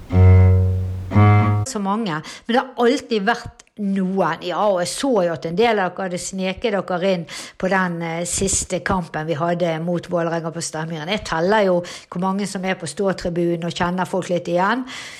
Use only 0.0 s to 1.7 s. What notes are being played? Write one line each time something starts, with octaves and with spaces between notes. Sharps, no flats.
F#2
G#2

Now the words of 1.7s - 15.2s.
så mange, men det har alltid vært noen. Ja, og jeg så jo at en del av dere hadde sneket dere inn på den eh, siste kampen vi hadde mot Vålerenga på Stemmyren. Jeg teller jo hvor mange som er på ståtribunen og kjenner folk litt igjen.